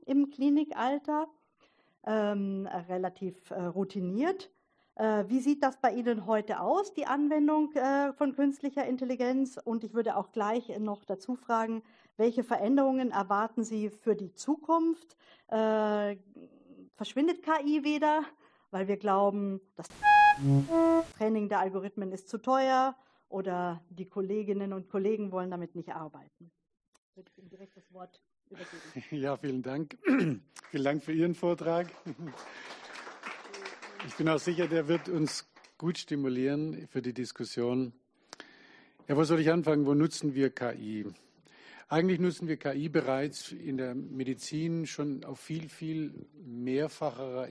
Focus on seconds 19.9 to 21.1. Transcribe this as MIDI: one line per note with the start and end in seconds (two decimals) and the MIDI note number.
20.04 20.31 80
20.40 20.58 49
20.70 20.99 64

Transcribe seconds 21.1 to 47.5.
Training der Algorithmen ist zu teuer oder die Kolleginnen und Kollegen wollen damit nicht arbeiten? Ich würde Ihnen direkt das Wort übergeben. Ja, vielen Dank. vielen Dank für Ihren Vortrag. Ich bin auch sicher, der wird uns gut stimulieren für die Diskussion. Ja, wo soll ich anfangen? Wo nutzen wir KI? Eigentlich nutzen wir KI bereits in der Medizin schon auf viel, viel mehrfacherer